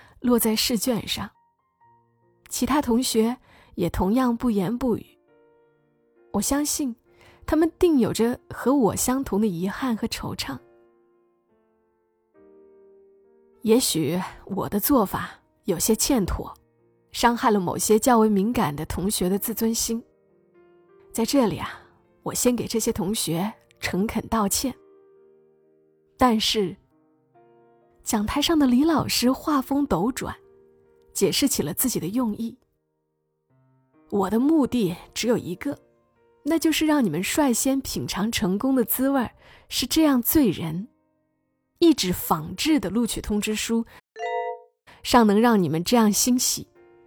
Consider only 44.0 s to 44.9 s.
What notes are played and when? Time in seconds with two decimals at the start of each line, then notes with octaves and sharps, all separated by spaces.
44.16 A4
44.19 F5
44.22 B4
44.26 A#5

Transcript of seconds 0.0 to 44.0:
落在试卷上。其他同学也同样不言不语。我相信，他们定有着和我相同的遗憾和惆怅。也许我的做法有些欠妥，伤害了某些较为敏感的同学的自尊心。在这里啊，我先给这些同学诚恳道歉。但是，讲台上的李老师话锋斗转，解释起了自己的用意。我的目的只有一个，那就是让你们率先品尝成功的滋味是这样醉人。一纸仿制的录取通知书